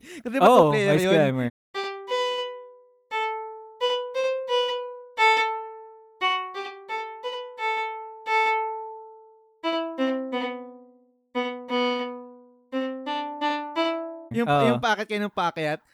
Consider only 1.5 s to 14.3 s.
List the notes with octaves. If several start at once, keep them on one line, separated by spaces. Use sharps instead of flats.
G4
B4
A4
B4
C5
B4
A4
F#4
G4
A4
B4
A4
A4
E4
C4
B3
B3
B3
C4
D4
D4
E4